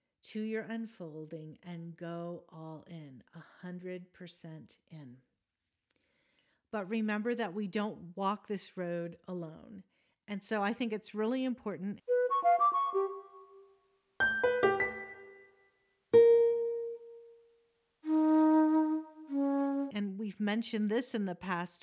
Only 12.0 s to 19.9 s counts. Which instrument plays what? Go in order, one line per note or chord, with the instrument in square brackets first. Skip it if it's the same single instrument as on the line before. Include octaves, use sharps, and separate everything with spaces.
[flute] B4
C#6
F5
D6
C#6
G4
[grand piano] G6
B4
G4
B6
[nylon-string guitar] A#4
[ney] D#4
C#4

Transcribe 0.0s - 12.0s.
to your unfolding, and go all in, a hundred percent in. But remember that we don't walk this road alone. And so I think it's really important,